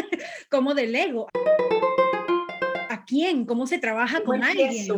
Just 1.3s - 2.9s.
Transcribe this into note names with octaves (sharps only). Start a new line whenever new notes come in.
B4
D#5
B4
A4
C5
C5
G#4
F4
F5
C5
F5